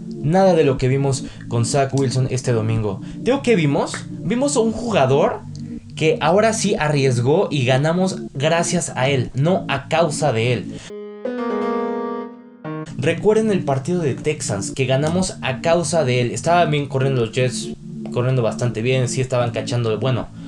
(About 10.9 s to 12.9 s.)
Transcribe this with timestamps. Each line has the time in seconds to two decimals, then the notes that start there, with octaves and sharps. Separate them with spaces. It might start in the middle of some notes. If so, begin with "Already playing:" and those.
Already playing: G#3
11.25 B3
11.38 A#3
11.50 G#3
11.61 A#3
12.64 D#3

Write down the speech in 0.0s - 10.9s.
nada de lo que vimos con Zach Wilson este domingo. Digo que vimos, vimos a un jugador que ahora sí arriesgó y ganamos gracias a él, no a causa de él.